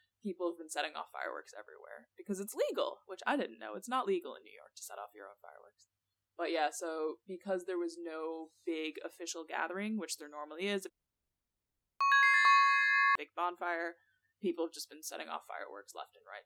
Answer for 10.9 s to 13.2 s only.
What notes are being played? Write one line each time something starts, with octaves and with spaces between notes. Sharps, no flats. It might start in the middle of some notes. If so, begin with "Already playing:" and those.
C#6
G#6
C7
A6
C#6